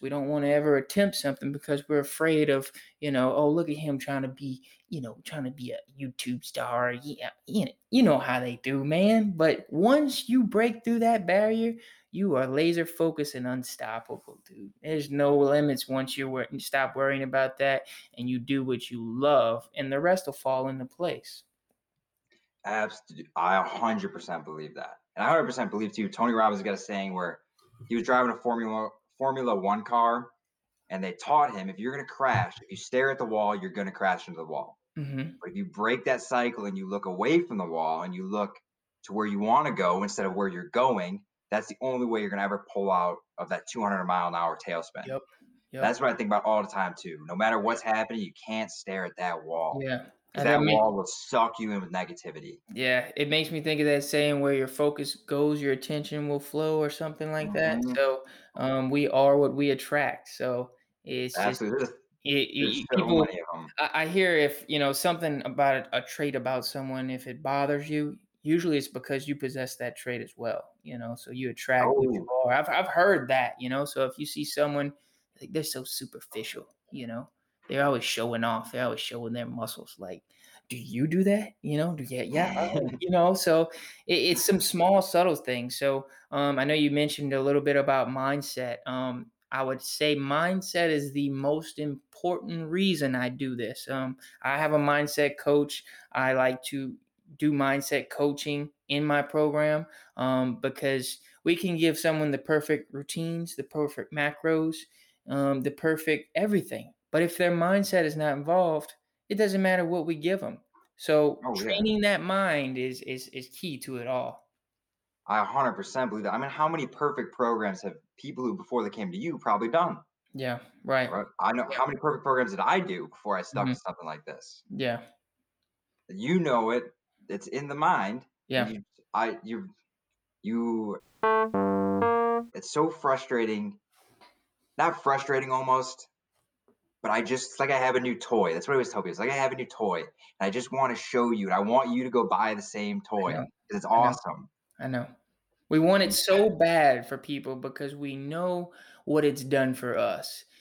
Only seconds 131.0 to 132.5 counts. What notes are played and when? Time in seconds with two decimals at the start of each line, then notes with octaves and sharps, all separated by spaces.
131.23 A3
131.54 G2
132.02 A#3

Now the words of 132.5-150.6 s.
It's so frustrating. Not frustrating almost, but I just like I have a new toy. That's what I always tell people. It's like I have a new toy, and I just want to show you, and I want you to go buy the same toy because it's awesome. I know. I know. We want it so bad for people because we know what it's done for us.